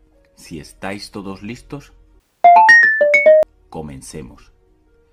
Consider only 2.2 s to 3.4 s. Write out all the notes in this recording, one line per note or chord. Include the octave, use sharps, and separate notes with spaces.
F5
A5
A#6
A6
D5
C#7
D#5